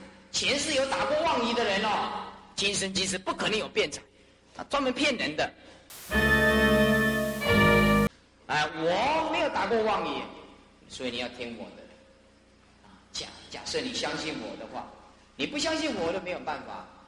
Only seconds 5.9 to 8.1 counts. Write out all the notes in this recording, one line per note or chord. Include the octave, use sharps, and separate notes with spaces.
C#2 A3 D#5 A6
G#1 A#4 D5